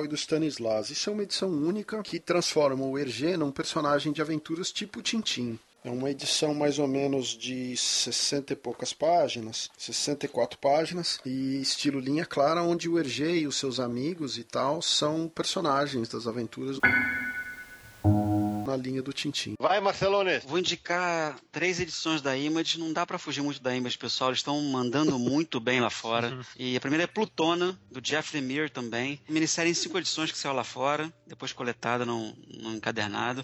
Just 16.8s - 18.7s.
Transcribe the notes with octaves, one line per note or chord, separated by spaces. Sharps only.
F#6 G#6 A6 C7 C#7
G#2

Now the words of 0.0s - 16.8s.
e do Stanislas. Isso é uma edição única que transforma o Hergé num personagem de aventuras tipo Tintin. É uma edição mais ou menos de 60 e poucas páginas, 64 páginas, e estilo linha clara, onde o Hergé e os seus amigos e tal são personagens das aventuras